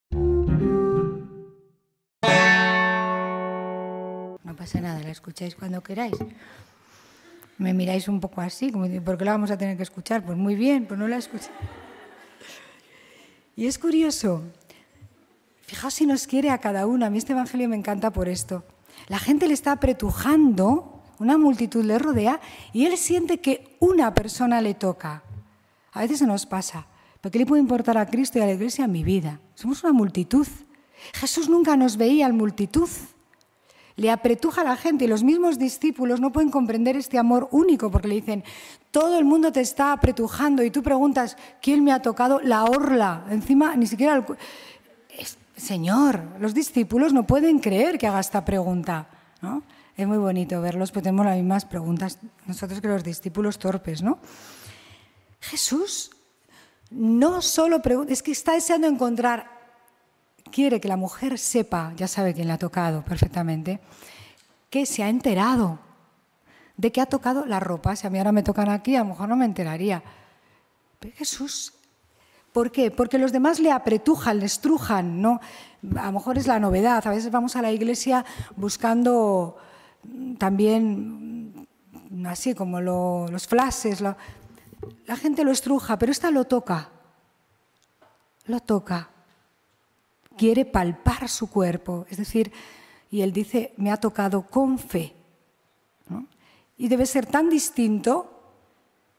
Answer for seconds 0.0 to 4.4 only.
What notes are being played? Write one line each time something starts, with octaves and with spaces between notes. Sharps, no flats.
D2 F4
A#1 D#3 F#3 C4
G3 G#3 C4 G4
C#3 E3
F#3 A3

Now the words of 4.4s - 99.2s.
no pasa nada, la escucháis cuando queráis. Me miráis un poco así, como ¿por qué la vamos a tener que escuchar? Pues muy bien, pues no la escuché. Y es curioso, fijaos si nos quiere a cada uno. A mí este Evangelio me encanta por esto. La gente le está apretujando, una multitud le rodea y él siente que una persona le toca. A veces se nos pasa. ¿Pero qué le puede importar a Cristo y a la iglesia mi vida? Somos una multitud. Jesús nunca nos veía en multitud. Le apretuja a la gente y los mismos discípulos no pueden comprender este amor único porque le dicen, todo el mundo te está apretujando y tú preguntas, ¿quién me ha tocado la orla? Encima, ni siquiera... Señor, los discípulos no pueden creer que haga esta pregunta. ¿no? Es muy bonito verlos, pero tenemos las mismas preguntas nosotros que los discípulos torpes. ¿no? Jesús no solo pregunta, es que está deseando encontrar, quiere que la mujer sepa, ya sabe quién le ha tocado perfectamente, que se ha enterado de que ha tocado la ropa. Si a mí ahora me tocan aquí, a lo mejor no me enteraría. Pero Jesús ¿Por qué? Porque los demás le apretujan, le estrujan, ¿no? A lo mejor es la novedad. A veces vamos a la iglesia buscando también, así como los flashes. la gente lo estruja, pero esta lo toca. Lo toca. Quiere palpar su cuerpo. Es decir, y él dice, me ha tocado con fe. Y debe ser tan distinto